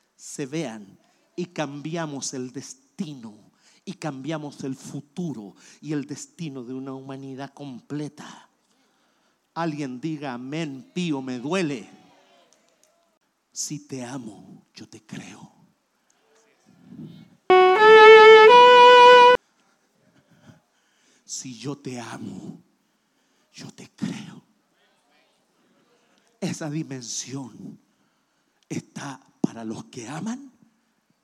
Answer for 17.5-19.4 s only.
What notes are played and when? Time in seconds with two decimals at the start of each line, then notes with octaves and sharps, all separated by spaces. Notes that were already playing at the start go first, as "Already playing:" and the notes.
Already playing: F#4
17.78 A4
18.50 B4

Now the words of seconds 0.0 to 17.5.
se vean y cambiamos el destino y cambiamos el futuro y el destino de una humanidad completa. Alguien diga amén, pío, me duele. Si te amo, yo te creo.